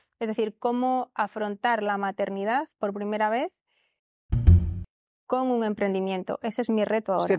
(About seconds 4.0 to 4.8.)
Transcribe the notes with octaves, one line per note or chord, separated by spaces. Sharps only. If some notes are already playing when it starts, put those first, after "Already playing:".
A#2
F2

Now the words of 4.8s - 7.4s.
con un emprendimiento. Ese es mi reto ahora.